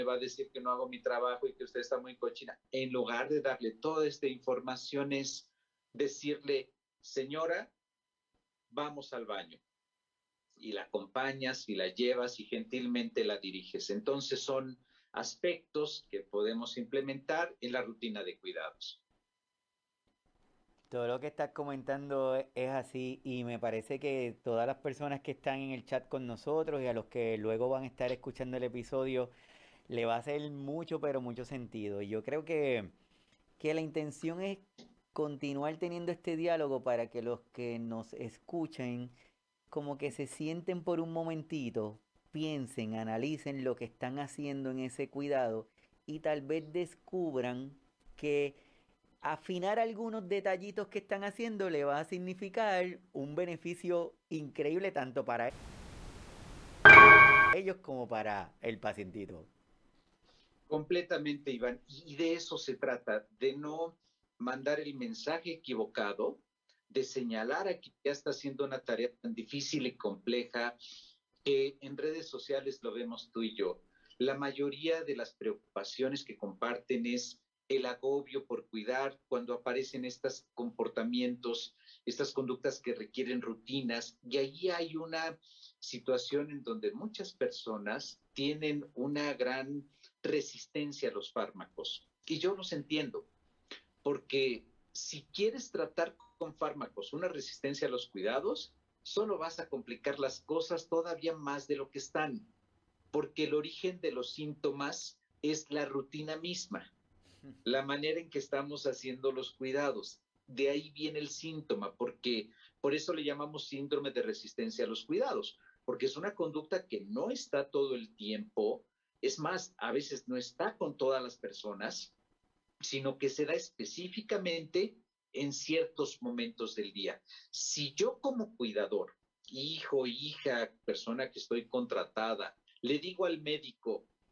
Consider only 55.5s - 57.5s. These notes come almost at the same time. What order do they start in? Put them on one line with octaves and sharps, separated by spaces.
G6 D7 C#7 C#6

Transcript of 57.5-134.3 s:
ellos como para el pacientito. Completamente, Iván. Y de eso se trata, de no mandar el mensaje equivocado, de señalar a quien ya está haciendo una tarea tan difícil y compleja que en redes sociales lo vemos tú y yo. La mayoría de las preocupaciones que comparten es el agobio por cuidar cuando aparecen estos comportamientos, estas conductas que requieren rutinas. Y ahí hay una situación en donde muchas personas tienen una gran resistencia a los fármacos. Y yo los entiendo, porque si quieres tratar con fármacos una resistencia a los cuidados, solo vas a complicar las cosas todavía más de lo que están, porque el origen de los síntomas es la rutina misma la manera en que estamos haciendo los cuidados. De ahí viene el síntoma, porque por eso le llamamos síndrome de resistencia a los cuidados, porque es una conducta que no está todo el tiempo, es más, a veces no está con todas las personas, sino que se da específicamente en ciertos momentos del día. Si yo como cuidador, hijo, hija, persona que estoy contratada, le digo al médico,